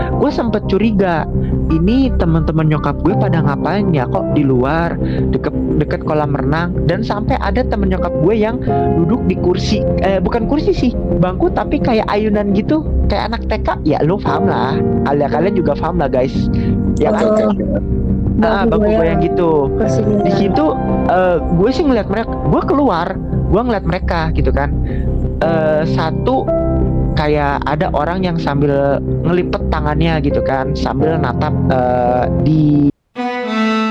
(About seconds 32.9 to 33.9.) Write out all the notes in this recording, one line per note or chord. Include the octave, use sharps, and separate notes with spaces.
B3
A3